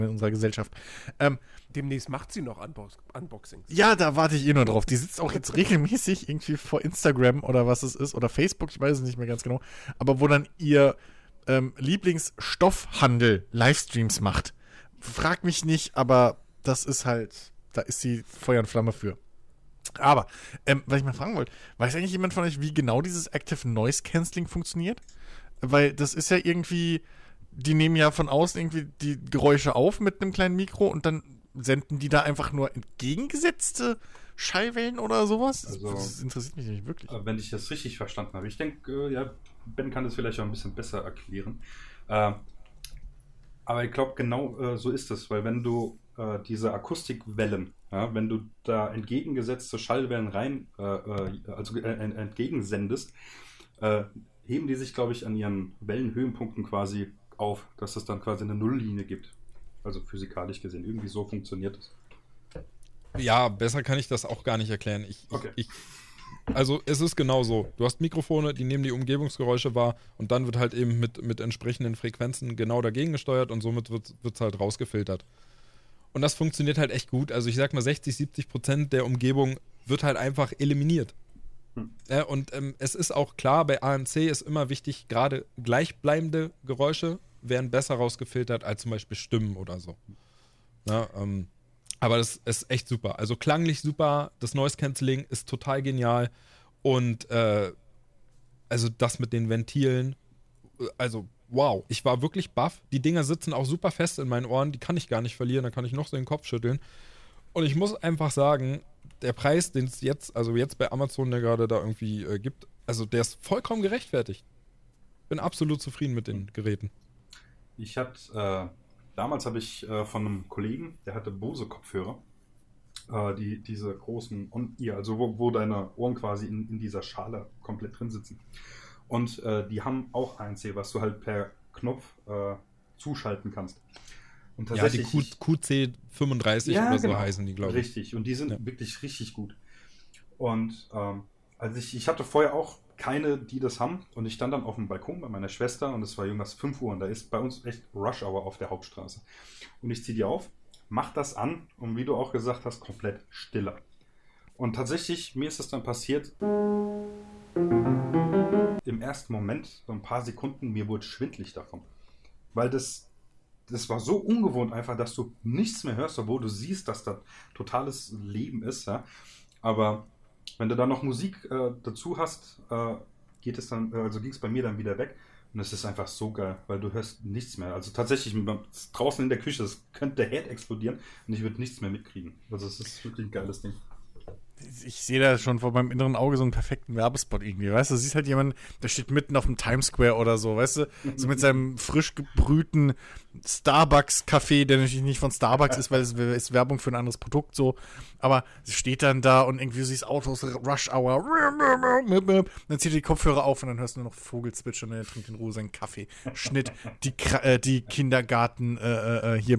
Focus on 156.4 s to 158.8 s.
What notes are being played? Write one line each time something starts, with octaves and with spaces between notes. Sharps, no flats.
G#3
F3
A#2
C3
E3
G3
G#3